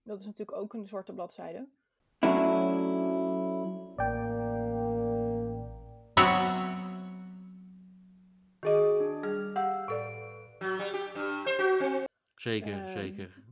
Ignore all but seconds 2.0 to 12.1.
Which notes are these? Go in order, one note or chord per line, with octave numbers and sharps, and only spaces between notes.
F#3 A3 C#4 D4 E4
A1 A#3 D5 G5
F#3 B3 C4 F#4 C#5 E5
D#3 F#4 G#4 D#5 D6
D4
G3 G#4 F6
G4 F5 F#5 E6
A2 A4 B4 D5 D7
F#3
G3
G4
G2
C5
F#4
C4